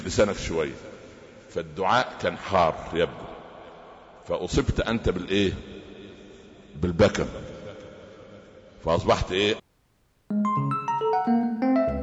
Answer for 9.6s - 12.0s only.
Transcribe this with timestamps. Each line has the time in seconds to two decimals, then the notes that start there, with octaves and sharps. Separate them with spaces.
10.30 G#3
10.45 C6
10.57 C#3
10.71 E6
10.88 A#5
11.01 A4
11.13 F#5
11.27 A#3
11.43 A3
11.62 C4
11.76 E5
11.88 C#2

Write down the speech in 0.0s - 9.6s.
لسانك شوية. فالدعاء كان حار يبدو. فأصبت أنت بالإيه؟ بالبكم. فأصبحت إيه؟